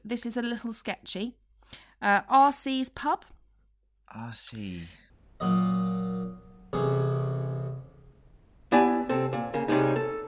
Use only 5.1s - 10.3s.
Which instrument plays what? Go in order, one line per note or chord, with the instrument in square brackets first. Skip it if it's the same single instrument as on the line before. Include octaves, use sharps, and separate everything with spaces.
[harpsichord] A#2 F#3 D#5
A1 C3 C#4 G#4
[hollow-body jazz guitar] B3 E4 G4 D5 G#5 A5
C3 C4 A4
A#2
C#3 A#3
A2 C3 G3 G#3 D#4
A4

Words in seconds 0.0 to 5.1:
This is a little sketchy. Uh, RC's Pub. RC.